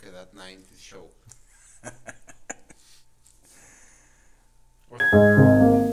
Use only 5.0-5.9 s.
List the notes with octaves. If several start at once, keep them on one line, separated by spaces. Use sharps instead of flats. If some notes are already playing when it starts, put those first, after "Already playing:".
Already playing: G#6
G#2
G#1
A#3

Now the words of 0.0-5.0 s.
que That 90s Show. O